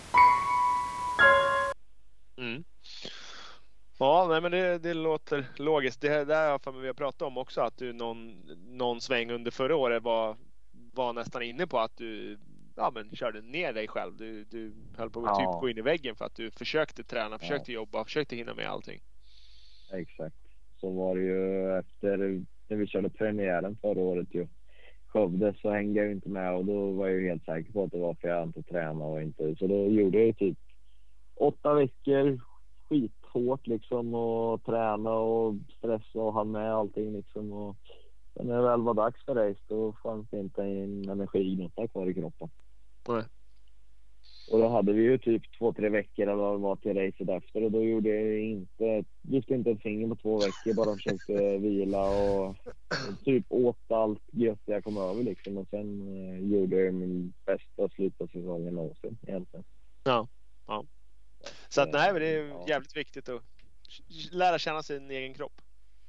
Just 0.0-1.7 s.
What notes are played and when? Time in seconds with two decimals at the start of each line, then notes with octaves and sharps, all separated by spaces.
0.14 B5 C#6 C#7
1.19 C#5 C6 F6 G#6